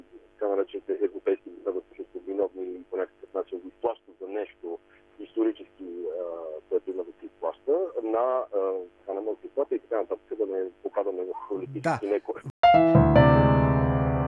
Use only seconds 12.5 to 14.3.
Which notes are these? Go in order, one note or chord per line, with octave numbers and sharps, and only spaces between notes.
F5
E3 E5
D2
C3 D5
G#3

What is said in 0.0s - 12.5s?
така наречените европейски деца да се чувстват виновни и по някакъв начин да изплащат за нещо исторически, което има да се изплаща на, а, на мълчествата и така нататък, да не попадаме в политически Да, некоректно.